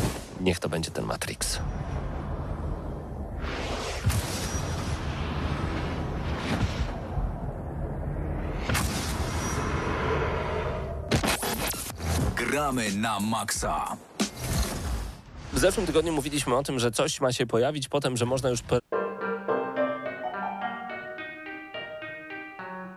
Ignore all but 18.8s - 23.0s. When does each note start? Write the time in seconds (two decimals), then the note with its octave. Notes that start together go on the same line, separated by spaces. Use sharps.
18.92 G3 C5
19.21 G3 A#4
19.48 C3 C5
19.76 C4 D5
20.05 F#4 D#5
20.23 F#5
20.34 G3
20.43 G5
20.62 A#3 F#5
20.90 F#4 D#5
21.18 D#4
21.46 G4
21.74 A#4 D#5
22.02 D#4
22.30 G4
22.59 F#3